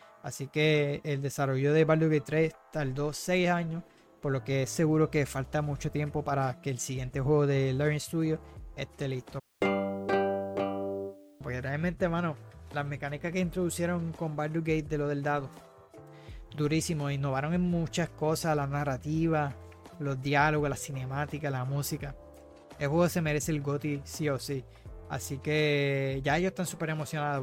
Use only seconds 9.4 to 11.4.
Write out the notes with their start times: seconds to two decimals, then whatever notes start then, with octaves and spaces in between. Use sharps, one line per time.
9.62 G2 G3 F5
10.09 G2 G3 G4
10.57 G2 G3